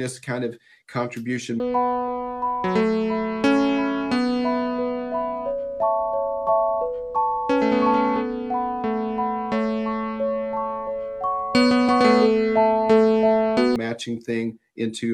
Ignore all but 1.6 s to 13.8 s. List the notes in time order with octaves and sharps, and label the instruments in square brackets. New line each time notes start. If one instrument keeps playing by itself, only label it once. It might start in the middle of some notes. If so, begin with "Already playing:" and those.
Already playing: [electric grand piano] B3 [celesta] B4
[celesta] F#5 B5
B4
F#5 B5
[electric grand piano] F#3
[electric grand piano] A3 [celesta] A4
[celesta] E5 B5
[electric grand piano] C#4 [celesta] A4
[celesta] E5 B5
[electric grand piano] B3 [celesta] B4
[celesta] E5 B5
B4
E5 B5
C#5
E5 A5 C#6
C#5
E5 A5 C#6
B4
A5 C#6
[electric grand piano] C#4 [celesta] B4
[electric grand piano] A3
B3
[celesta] A5 C#6
[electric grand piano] C#4
[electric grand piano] B3 [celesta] A4
[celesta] F#5 B5
[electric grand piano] A3 [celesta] A4
[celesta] F#5 B5
[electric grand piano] A3 [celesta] C#5
[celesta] A5 C#6
C#5
A5 C#6
C#5
F#5 C#6
[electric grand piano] B3 [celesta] C#5
[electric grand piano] B3
[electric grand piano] B3 [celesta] F#5 C#6
[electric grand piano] B3
A3
[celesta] A4
E5 A5
[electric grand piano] A3 [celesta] A4
[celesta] E5 A5
[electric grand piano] B3 [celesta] F#4